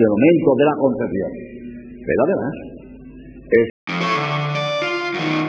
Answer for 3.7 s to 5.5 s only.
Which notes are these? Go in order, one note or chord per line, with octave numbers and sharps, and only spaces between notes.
F2
A4 C#5
D3
D5
F4
F#2 D#3